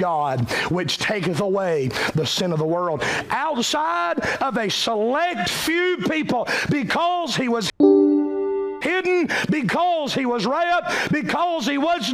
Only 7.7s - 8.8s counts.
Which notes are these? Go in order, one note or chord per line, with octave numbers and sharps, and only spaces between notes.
D4 G4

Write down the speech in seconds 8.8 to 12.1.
hidden, because he was wrapped, because he was